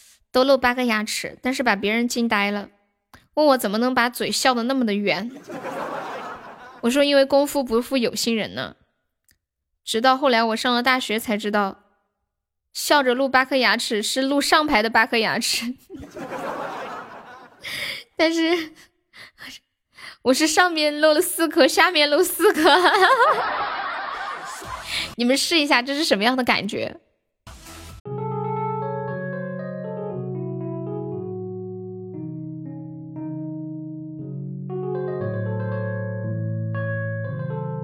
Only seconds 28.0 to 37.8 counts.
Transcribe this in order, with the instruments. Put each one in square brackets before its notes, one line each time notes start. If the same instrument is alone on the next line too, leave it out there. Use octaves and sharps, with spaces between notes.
[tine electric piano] C3 F#3 G#4
A4
G#4
A4
A4
C#5
C#3 F#3 C#5
C5
D#5
A4
G#4
C3 F#3 F#4
E4
E4
G#4
A2 F#3 F#4
C3 E3 D#4
C#4
C#3 E3 D#4
C#3 F#3
F#4
G#4
C5
D#5
A2 F#3 C#5
C5
A4
C5
C#5
A2 E3
C#5
C3 D#3 F#3 C5
C5
A4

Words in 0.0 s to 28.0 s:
都露八颗牙齿，但是把别人惊呆了，问我怎么能把嘴笑得那么的圆。我说因为功夫不负有心人呢。直到后来我上了大学才知道，笑着露八颗牙齿是露上排的八颗牙齿。但是我是上面露了四颗，下面露四颗。你们试一下，这是什么样的感觉？